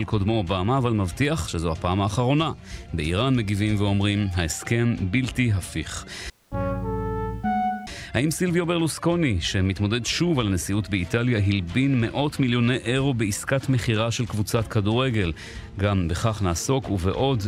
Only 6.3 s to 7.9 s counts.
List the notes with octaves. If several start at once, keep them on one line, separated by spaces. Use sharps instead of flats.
A1 F#2 C#4
A4
G#3 A3 F#5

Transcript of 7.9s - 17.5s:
האם סילביו ברלוסקוני, שמתמודד שוב על הנשיאות באיטליה, הלבין מאות מיליוני אירו בעסקת מכירה של קבוצת כדורגל? גם בכך נעסוק ובעוד